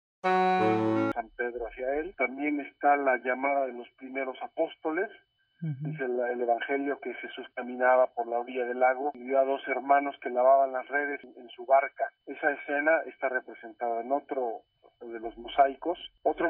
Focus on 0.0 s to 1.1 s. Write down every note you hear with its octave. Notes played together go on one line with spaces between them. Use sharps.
F#3
A2
C#4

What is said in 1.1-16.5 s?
San Pedro hacia él. También está la llamada de los primeros apóstoles. Dice el, Evangelio que Jesús caminaba por la orilla del lago y vio a dos hermanos que lavaban las redes en su barca. Esa escena está representada en otro de los mosaicos. Otro